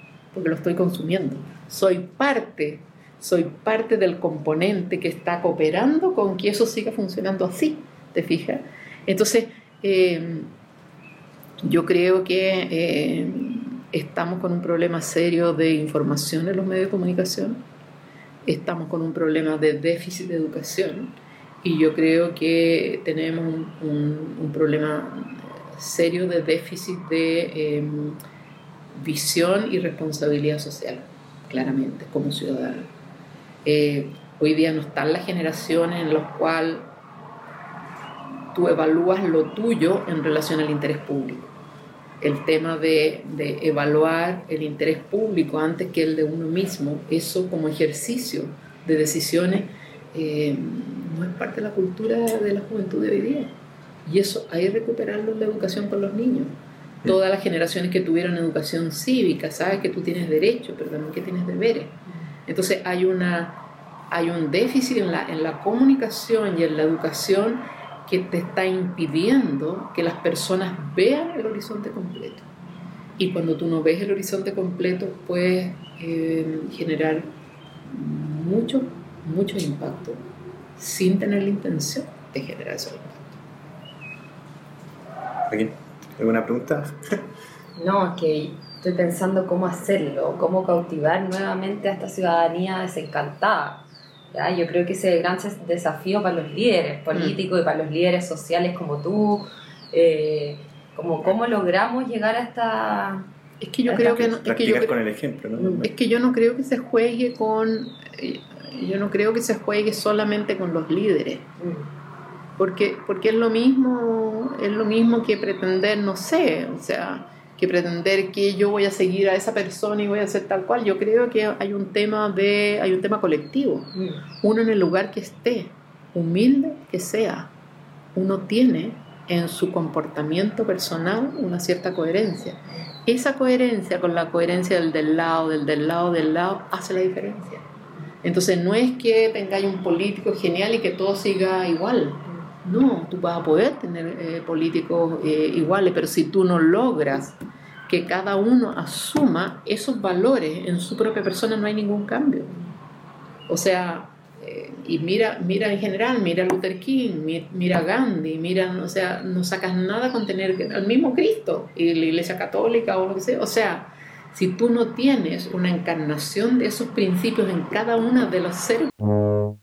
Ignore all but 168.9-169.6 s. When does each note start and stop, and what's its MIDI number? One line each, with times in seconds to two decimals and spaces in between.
169.01 169.46 44